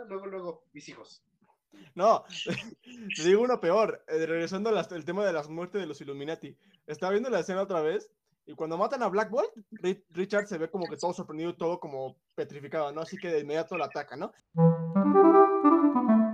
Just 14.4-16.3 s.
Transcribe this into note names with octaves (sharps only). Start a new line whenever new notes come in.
E3
G3
D4
G4
E4
G4
D4
E4
D4
B3
A3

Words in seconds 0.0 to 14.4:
Luego, luego, mis hijos. No, te digo uno peor, eh, regresando al tema de las muertes de los Illuminati. Estaba viendo la escena otra vez y cuando matan a Black Bolt, Ri- Richard se ve como que todo sorprendido, todo como petrificado, ¿no? Así que de inmediato lo ataca, ¿no?